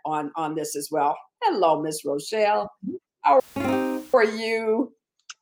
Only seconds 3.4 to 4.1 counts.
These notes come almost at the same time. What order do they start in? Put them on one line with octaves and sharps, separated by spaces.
C#4 F4 C4 D#4 G4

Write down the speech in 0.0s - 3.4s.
on on this as well. Hello, Miss Rochelle. Mm-hmm. How